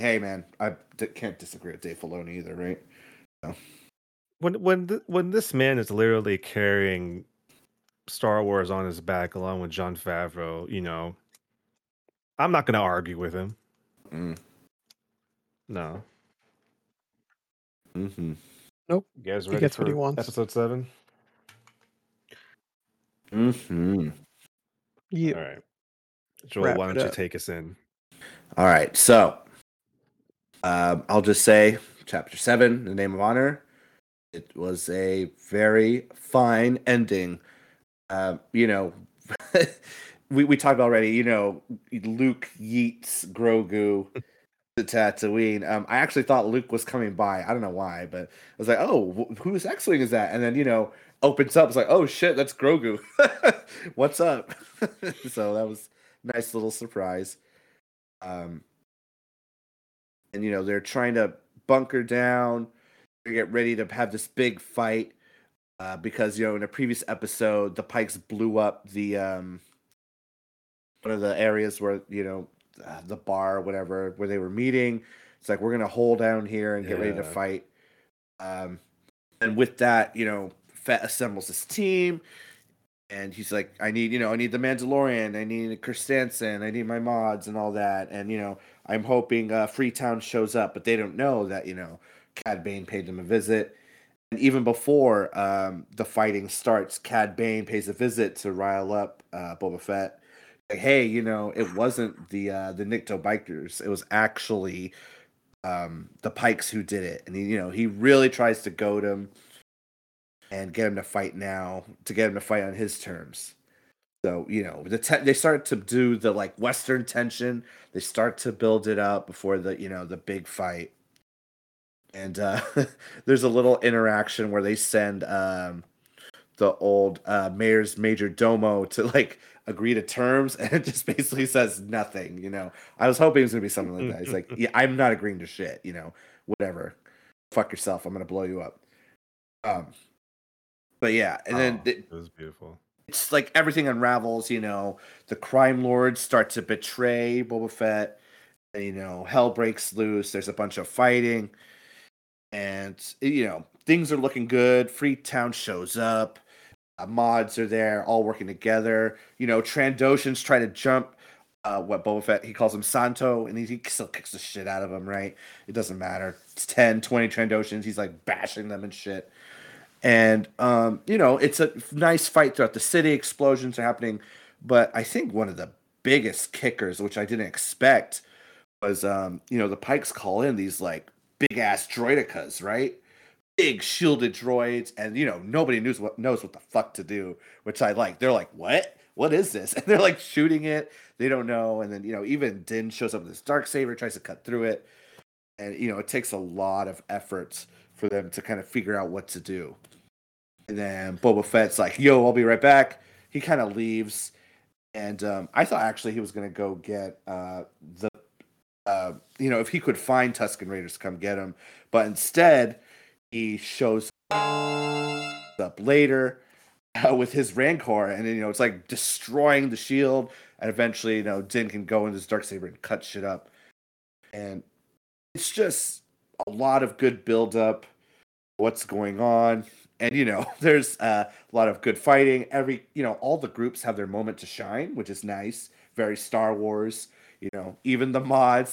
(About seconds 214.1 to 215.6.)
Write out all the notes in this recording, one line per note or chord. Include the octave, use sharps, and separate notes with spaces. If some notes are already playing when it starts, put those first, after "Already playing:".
D3 G#3 F5 E6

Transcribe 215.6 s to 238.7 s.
up later uh, with his Rancor, and you know it's like destroying the shield, and eventually you know Din can go into his dark saber and cut shit up, and it's just a lot of good build up. What's going on? And you know, there's uh, a lot of good fighting. Every you know, all the groups have their moment to shine, which is nice. Very Star Wars. You know, even the mods,